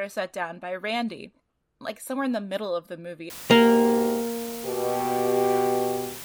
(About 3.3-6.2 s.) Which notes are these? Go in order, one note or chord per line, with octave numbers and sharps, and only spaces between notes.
G#2 B2 A#3 G4
B2 G4